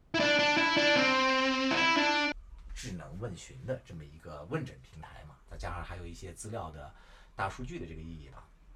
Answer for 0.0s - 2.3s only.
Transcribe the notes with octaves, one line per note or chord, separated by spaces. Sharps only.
E4
D4
D4
E4
D4
C4
E4
D4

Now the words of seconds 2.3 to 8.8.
智能问询的这么一个问诊平台嘛，再加上还有一些资料的大数据的这个意义吧。